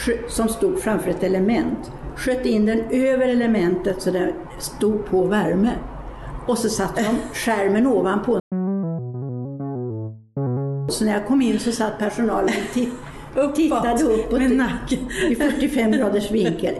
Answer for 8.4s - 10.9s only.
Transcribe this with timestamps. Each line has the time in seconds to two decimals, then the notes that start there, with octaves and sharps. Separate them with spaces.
8.52 F#3
8.67 G3
8.83 E3
8.99 B2
9.14 B2
9.22 C#3
9.29 B2
9.45 C#3
9.60 C#3
9.75 B2
9.90 A2
10.37 C#3
10.47 B2
10.57 C#3